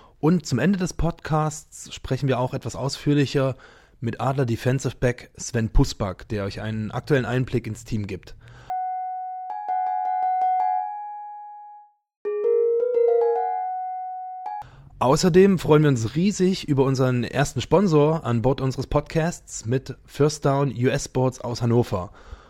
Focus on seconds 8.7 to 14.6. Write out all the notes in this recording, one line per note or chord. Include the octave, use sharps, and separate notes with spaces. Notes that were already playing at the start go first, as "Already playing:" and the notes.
Already playing: F#5
G#5
F#5
G#5
F#5
F#5
F#5
G#5
G#4
A#4
B4
A#4
F5
G#5
F#5
G#5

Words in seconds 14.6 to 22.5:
Außerdem freuen wir uns riesig über unseren ersten Sponsor an Bord unseres Podcasts mit First Down US Sports aus Hannover.